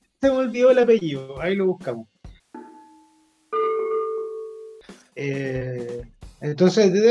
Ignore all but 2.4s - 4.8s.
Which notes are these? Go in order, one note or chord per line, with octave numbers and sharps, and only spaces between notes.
D#4
A4
G4
G4
A4
G4